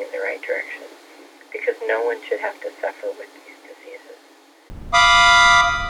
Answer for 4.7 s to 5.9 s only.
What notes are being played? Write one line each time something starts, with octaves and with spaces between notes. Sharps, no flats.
F5 B5 D6 D#6